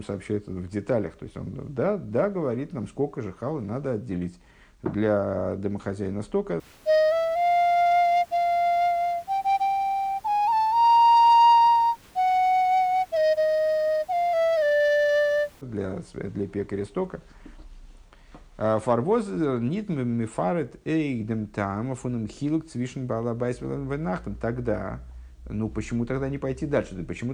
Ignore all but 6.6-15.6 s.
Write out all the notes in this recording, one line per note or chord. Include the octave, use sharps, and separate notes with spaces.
D#5
E5
F5
F5
G5
G5
G5
A5
G#5
A#5
A5
A#5
F#5
E5
D#5
D#5
F#5
F5
E5
D#5
D5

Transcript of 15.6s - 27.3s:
для, для пекаря стока. Фарвоз нит мифарет эйгдем там, фуном хилк цвишен балабайс венахтом. Тогда, ну почему тогда не пойти дальше? Почему